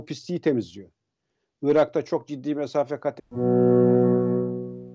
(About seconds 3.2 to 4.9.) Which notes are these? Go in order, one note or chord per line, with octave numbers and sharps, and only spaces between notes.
B2 F#3